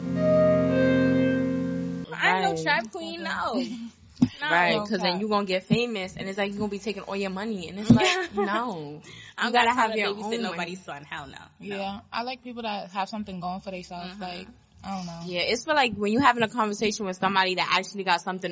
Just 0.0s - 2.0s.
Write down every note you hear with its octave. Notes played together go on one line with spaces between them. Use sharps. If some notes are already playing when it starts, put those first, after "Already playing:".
Already playing: F2 C3 F3 A#3
D#5
C5